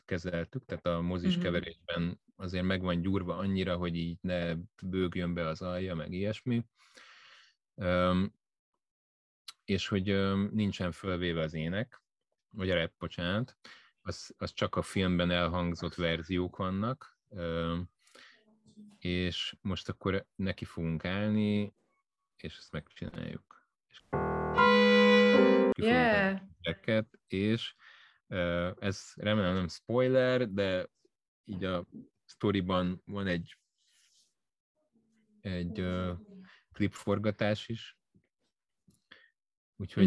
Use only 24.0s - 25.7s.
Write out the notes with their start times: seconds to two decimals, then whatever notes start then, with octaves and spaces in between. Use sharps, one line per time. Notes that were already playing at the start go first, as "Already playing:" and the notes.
24.13 D#1
24.58 G#3 B4 B5 C6 F6
25.33 G3 A#3 C4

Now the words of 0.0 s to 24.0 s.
kezeltük, tehát a mozis uh-huh. keverésben azért meg van gyúrva annyira, hogy így ne bőgjön be az alja, meg ilyesmi. És hogy nincsen fölvéve az ének, vagy a rap, bocsánat, az, az csak a filmben elhangzott verziók vannak, és most akkor neki fogunk állni, és ezt megcsináljuk. És